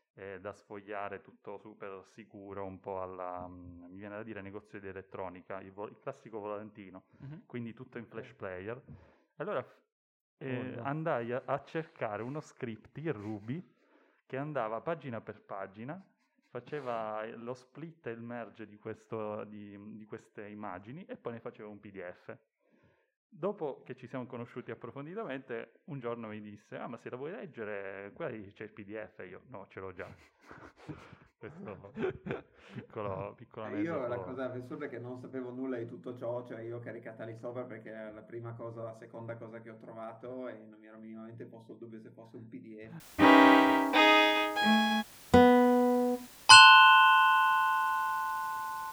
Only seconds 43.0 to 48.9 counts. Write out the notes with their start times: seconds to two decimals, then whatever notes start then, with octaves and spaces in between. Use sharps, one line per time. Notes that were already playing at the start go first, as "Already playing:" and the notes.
43.17 C#4 D#4 G4 A#4 B4 E5
43.92 D#4 G#4
44.57 A3 G#5
45.34 B3
46.49 A5 C6 F#6 E7 F7 G7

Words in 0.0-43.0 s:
eh, da sfogliare, tutto super sicuro, un po' alla, um, mi viene da dire, negozio di elettronica, il, vo- il classico volantino, mm-hmm. quindi tutto in flash player. Allora eh, andai a, a, cercare uno script in Ruby che andava pagina per pagina, faceva lo split e il merge di, questo, di, di queste immagini e poi ne faceva un PDF. Dopo che ci siamo conosciuti approfonditamente, un giorno mi disse: Ah, ma se la vuoi leggere, qua c'è il PDF. Io, no, ce l'ho già. Questo piccolo, piccolo eh, Io la cosa assurda è che non sapevo nulla di tutto ciò, cioè io ho caricata lì sopra perché era la prima cosa, la seconda cosa che ho trovato e non mi ero minimamente posto il dubbio se fosse un PDF.